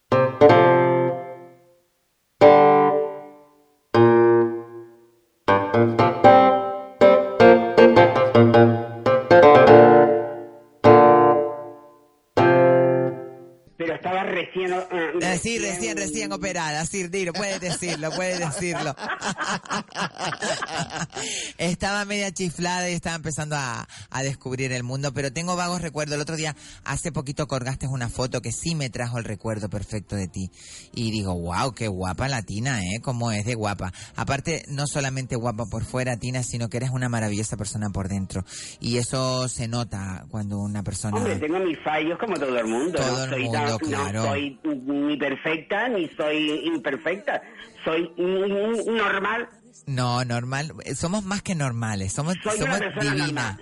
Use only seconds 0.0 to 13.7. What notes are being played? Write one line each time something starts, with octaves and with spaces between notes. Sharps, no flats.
C3
D3
C3 F3
D3 G3
A#2
G2
A#2
C3 F3
G3 C4
G3 C4
F3 A#3
F3 A#3
C3 F3
C3
A#2
A#2
C3
F3
D3
C3
A#2 D3
A#2 D3
C3 F3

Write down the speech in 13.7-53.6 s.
Pero estaba recién... eh, Eh, sí, recién, recién operada, sí, dilo, puedes decirlo, puedes decirlo. estaba media chiflada y estaba empezando a, a descubrir el mundo, pero tengo vagos recuerdos. El otro día, hace poquito colgaste una foto que sí me trajo el recuerdo perfecto de ti. Y digo, wow, qué guapa la Tina, ¿eh? Cómo es de guapa. Aparte, no solamente guapa por fuera, Tina, sino que eres una maravillosa persona por dentro. Y eso se nota cuando una persona... Hombre, tengo mis fallos como todo el mundo. Todo no el soy, mundo, tan- claro. no soy ni perfecta ni soy imperfecta. Soy normal. No, normal. Somos más que normales. Somos, Soy somos divinas.